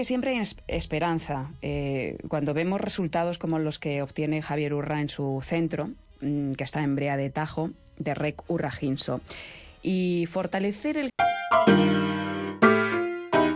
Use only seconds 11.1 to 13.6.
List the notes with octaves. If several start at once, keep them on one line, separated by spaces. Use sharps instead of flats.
F5 G5
E5 F5 B5 C6 D6 F6
G2 D#3 G3 F4 G4
A2 A3 G4 D6 F6 B6
F4
E2 D#4 G4 E5 B5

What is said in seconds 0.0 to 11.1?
siempre hay esperanza. Eh, cuando vemos resultados como los que obtiene Javier Urra en su centro, que está en Brea de Tajo, de Rec Urraginso. Y fortalecer el